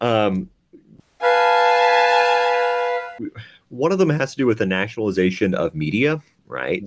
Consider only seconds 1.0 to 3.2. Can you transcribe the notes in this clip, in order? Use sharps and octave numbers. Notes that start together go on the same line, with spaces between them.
B4 F5 G#5 A5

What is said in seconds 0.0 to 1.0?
Um,